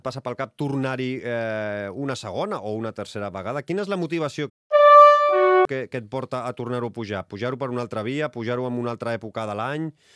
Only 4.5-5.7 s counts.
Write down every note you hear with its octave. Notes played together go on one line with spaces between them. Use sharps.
D5
F#4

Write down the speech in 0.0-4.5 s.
passa pel cap tornar-hi eh, una segona o una tercera vegada, quina és la motivació